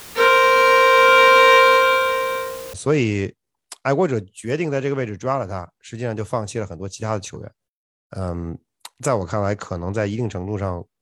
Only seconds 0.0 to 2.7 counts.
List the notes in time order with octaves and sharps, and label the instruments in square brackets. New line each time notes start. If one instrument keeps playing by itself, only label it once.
[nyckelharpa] A#4 C5